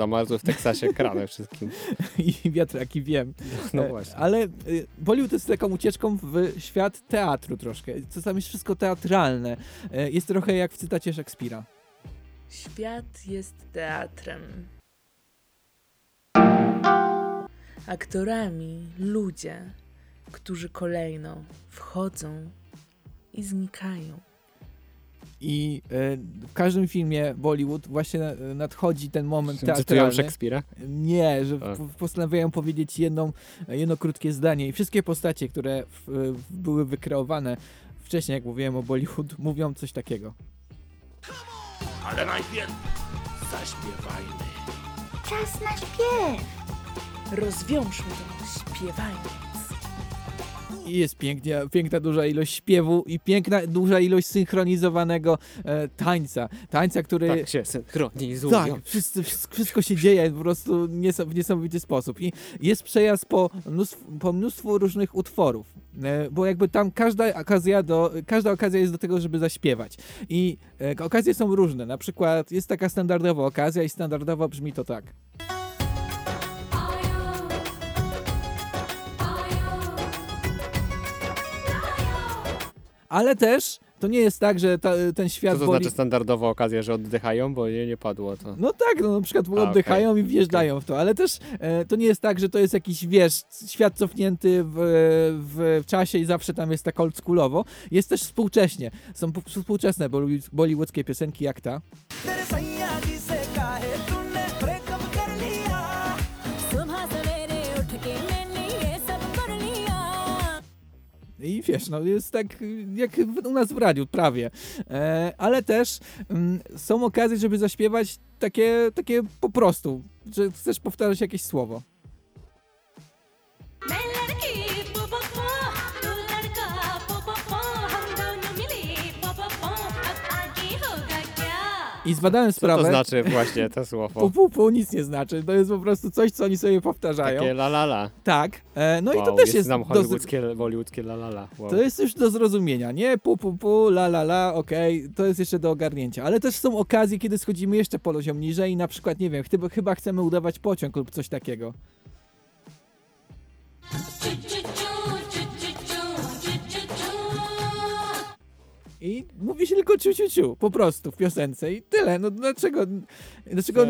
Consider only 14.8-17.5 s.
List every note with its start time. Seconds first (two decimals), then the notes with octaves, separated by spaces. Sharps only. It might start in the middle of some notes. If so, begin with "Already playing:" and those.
16.35 A1 A#2 F#3 A3 E4 G4
16.84 F4 G4 F#5